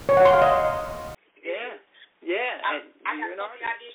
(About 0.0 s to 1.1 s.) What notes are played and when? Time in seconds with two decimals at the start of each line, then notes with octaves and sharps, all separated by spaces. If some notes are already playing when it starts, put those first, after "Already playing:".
0.09 C#5
0.17 F#5
0.25 C6
0.33 F5
0.42 D#5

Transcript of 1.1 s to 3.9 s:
Yeah. Yeah. I, and I got so many ideas.